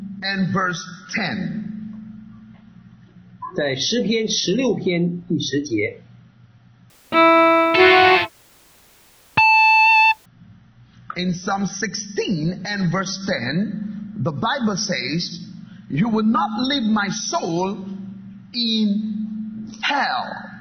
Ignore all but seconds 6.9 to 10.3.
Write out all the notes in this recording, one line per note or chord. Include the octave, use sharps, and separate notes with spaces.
E4
F4 F#4 A4
A5